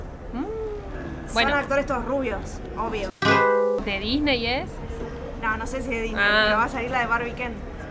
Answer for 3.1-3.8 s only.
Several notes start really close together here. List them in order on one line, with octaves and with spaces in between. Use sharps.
G4 G#3 B4 C5